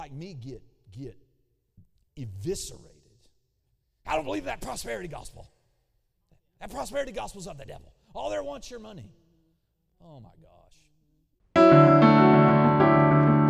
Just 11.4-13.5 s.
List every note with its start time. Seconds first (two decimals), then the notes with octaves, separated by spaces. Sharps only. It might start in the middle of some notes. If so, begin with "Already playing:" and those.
11.56 F#3 E4
11.71 D3
11.87 D3
12.02 A3
12.18 F#3 F#4
12.33 D3
12.49 D3
12.64 A3
12.80 F#3 E4 G4
12.95 D3
13.11 D3
13.27 A3